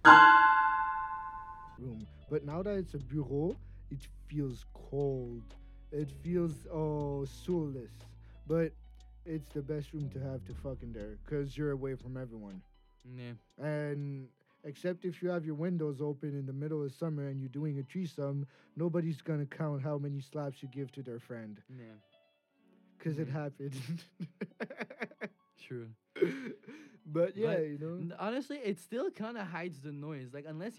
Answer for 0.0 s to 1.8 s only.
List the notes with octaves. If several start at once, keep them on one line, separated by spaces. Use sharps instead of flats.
A5 C6 F6 F#6 G#6